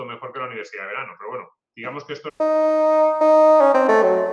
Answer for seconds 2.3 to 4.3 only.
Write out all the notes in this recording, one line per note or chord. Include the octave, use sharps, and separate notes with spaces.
D#4
D#4
C#4
C4
A3
F#3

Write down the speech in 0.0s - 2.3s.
mejor que la Universidad de Verano. Pero bueno, digamos que esto